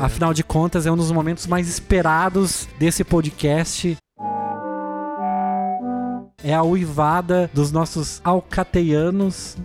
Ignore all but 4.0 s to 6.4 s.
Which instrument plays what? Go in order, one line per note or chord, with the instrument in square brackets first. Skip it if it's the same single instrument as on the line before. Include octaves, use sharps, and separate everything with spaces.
[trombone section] G#2 D#3 A#3 [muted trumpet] D4 [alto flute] G#5
[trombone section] G3 C5 [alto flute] D#4
[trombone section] G3 [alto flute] F#5
[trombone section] C2 G3 [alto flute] B3